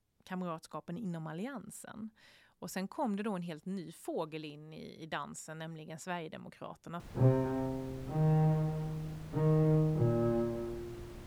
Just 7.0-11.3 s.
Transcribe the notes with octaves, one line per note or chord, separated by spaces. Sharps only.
C3
D#3
D#3
A#2